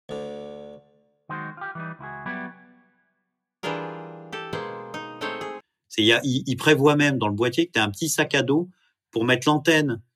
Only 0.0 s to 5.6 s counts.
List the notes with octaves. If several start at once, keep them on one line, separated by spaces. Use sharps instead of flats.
D2 D3
D#3 F#3 G#3 F#4 C5
F4 G4
E3 G3 D#4
C#2 E4 F#4 G#4
F#3 G3 B3 E4 G4
E3 G3 D4 F4 G#4 A#4
G4 A4
B2 G#3 A#3 G#4 C5
D#4
G#3 A3 C4 D#4 C5 C#5
G#4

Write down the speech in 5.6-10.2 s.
C'est, il, y a, il, il prévoit même dans le boîtier que tu as un petit sac à dos pour mettre l'antenne